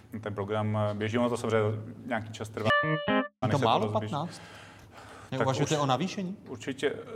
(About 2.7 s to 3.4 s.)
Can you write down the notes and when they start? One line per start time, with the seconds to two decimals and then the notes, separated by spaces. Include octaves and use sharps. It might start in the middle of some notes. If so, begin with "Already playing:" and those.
Already playing: D5
2.83 D#3
3.08 G#3 C4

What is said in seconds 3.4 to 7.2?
Je to málo 15? Neuvažujete o navýšení? Určitě.